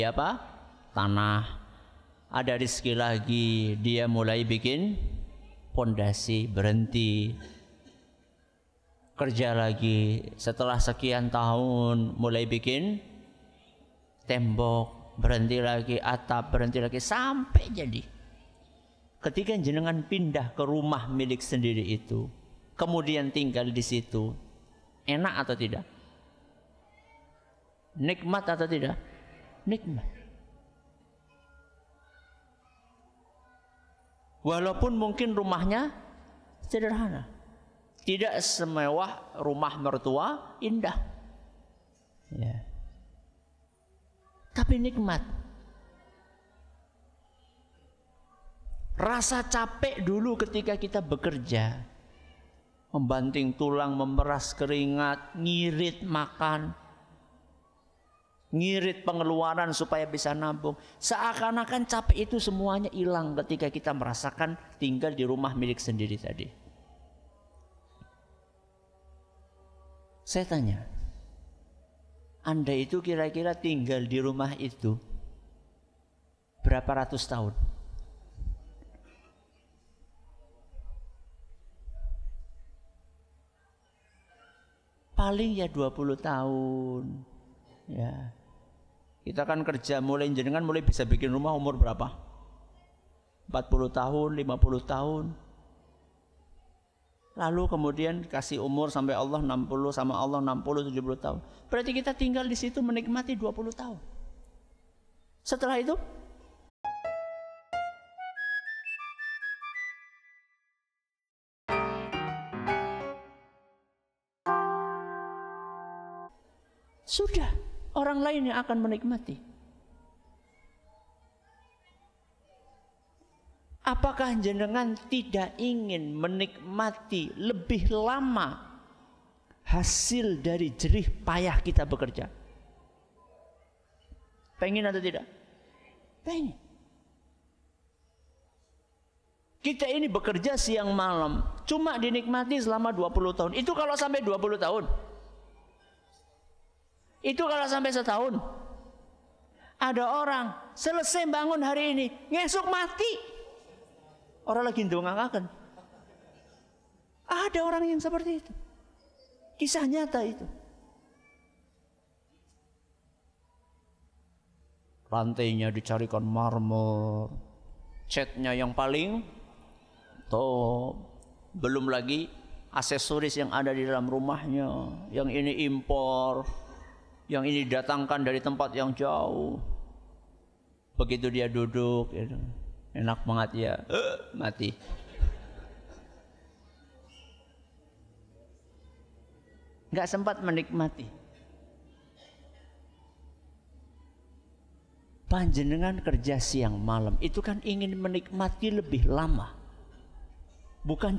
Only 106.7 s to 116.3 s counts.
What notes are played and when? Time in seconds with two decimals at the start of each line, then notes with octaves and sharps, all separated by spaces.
106.84 G#5
107.04 E5
107.73 F5
108.18 F#5
108.36 G#6
108.66 A6
108.85 E7
108.99 D6
109.19 A6
109.41 G#6
109.61 D6
109.74 B6
111.68 C2 A3 G4 A#5 D#6 D7
112.12 D#3 F#3 G5 D7 F7
112.28 F#5
112.52 G#2 B2
112.66 C2 G4 G#5 F#6 C#7
113.00 C#4
114.46 F3 G4